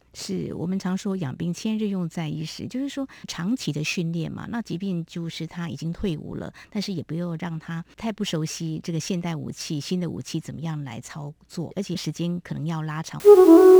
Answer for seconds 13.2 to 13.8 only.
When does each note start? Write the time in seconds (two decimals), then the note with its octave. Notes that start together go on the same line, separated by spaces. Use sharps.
13.25 G#4
13.36 F#4
13.46 E4
13.57 F#4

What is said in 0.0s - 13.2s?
是我们常说养兵千日用在一时，就是说长期的训练嘛。那即便就是他已经退伍了，但是也不要让他太不熟悉这个现代武器、新的武器怎么样来操作，而且时间可能要拉长。